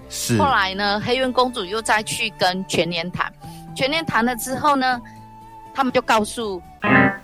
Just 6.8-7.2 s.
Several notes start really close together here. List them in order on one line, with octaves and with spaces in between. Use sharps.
G#3 A2 C3 F#2 G3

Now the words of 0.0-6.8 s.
是。后来呢，黑渊公主又再去跟全联谈，全联谈了之后呢，他们就告诉